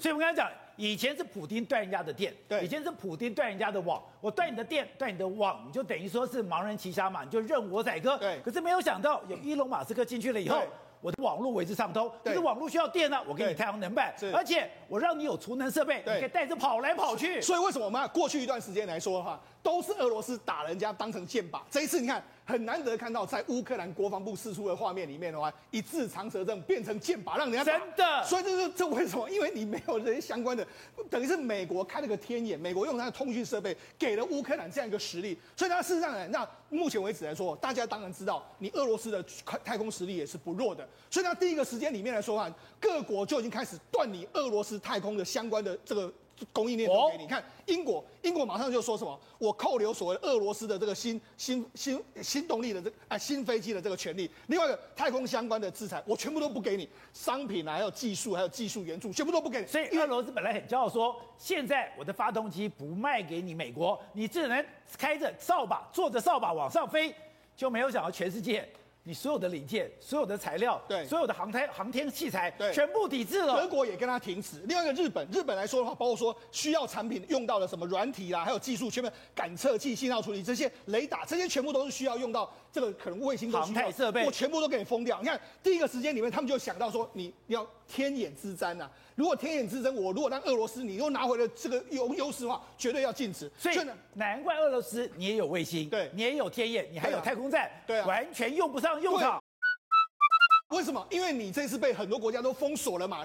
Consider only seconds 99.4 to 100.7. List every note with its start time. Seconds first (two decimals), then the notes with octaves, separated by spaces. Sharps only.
99.63 F#6
99.92 E6
100.21 D6
100.31 E6
100.40 F6
100.50 E6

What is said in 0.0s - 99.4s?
所以我们刚才讲，以前是普丁断人家的电，对，以前是普丁断人家的网，我断你的电，断你的网，你就等于说是盲人骑瞎马，你就任我宰割。对，可是没有想到有伊隆马斯克进去了以后。我的网络为之畅通，可是网络需要电呢，我给你太阳能板，而且我让你有储能设备，你可以带着跑来跑去。所以为什么我们过去一段时间来说的话，都是俄罗斯打人家当成箭靶，这一次你看。很难得看到在乌克兰国防部释出的画面里面的话，一字长蛇阵变成箭靶，让人家真的。所以这是这为什么？因为你没有这些相关的，等于是美国开了个天眼，美国用它的通讯设备给了乌克兰这样一个实力。所以它事实上呢，那目前为止来说，大家当然知道，你俄罗斯的太空实力也是不弱的。所以它第一个时间里面来说的话，各国就已经开始断你俄罗斯太空的相关的这个。供应链都给你看，英国，英国马上就说什么，我扣留所谓俄罗斯的这个新新新新动力的这啊新飞机的这个权利，另外一个太空相关的制裁，我全部都不给你，商品啊，还有技术，还有技术援助，全部都不给你。所以俄罗斯本来很骄傲说，现在我的发动机不卖给你美国，你只能开着扫把，坐着扫把往上飞，就没有想到全世界。你所有的零件、所有的材料、对所有的航天航天器材，对全部抵制了。德国也跟他停止。另外一个日本，日本来说的话，包括说需要产品用到的什么软体啦，还有技术，全部感测器、信号处理这些雷达，这些全部都是需要用到这个可能卫星的航太设备，我全部都给你封掉。你看第一个时间里面，他们就想到说，你要天眼之争啊！如果天眼之争，我如果让俄罗斯你又拿回了这个优优势的话，绝对要禁止。所以难怪俄罗斯你也有卫星，对，你也有天眼，你还有太空站，对啊，完全用不上用场。